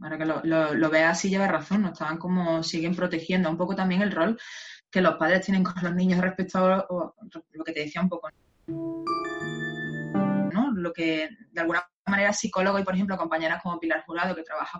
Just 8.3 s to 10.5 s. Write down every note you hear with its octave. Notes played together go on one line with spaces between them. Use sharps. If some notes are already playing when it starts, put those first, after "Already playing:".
D3 E4
F4 G#4 D6
A6
D#3 A#3 A6
D#3 A#3 D4
C3 D#3 G3 C4 D4